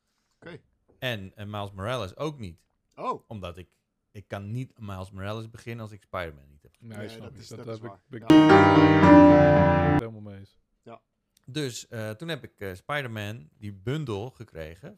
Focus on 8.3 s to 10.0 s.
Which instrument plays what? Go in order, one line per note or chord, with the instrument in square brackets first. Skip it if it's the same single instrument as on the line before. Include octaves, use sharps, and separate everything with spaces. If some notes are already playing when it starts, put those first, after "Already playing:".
Already playing: [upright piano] D#3 D#4
G2 G4
D#3
F2 D4
D3
F2
D3